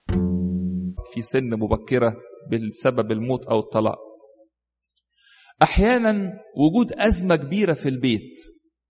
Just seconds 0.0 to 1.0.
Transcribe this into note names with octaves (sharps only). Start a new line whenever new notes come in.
F2 F#3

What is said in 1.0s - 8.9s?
في سن مبكرة بسبب الموت أو الطلاق. أحيانا وجود أزمة كبيرة في البيت